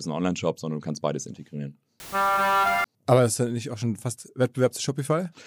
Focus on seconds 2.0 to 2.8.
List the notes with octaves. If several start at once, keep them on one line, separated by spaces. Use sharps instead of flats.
G3
G3
F5